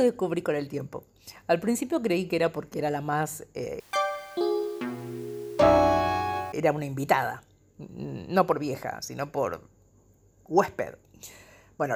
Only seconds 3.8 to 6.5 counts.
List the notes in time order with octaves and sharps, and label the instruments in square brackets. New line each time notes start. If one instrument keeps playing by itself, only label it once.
[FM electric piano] D5 G5 [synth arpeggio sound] D6 G6 C7
[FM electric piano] F4 G#4
[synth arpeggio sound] B2
[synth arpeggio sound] A#1 F#2 D#4 [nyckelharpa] F#4 G#5 [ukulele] D5 E5